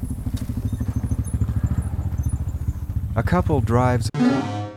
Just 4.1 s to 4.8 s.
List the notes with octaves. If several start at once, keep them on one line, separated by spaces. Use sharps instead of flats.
D3
B3
C#4
C3
G#2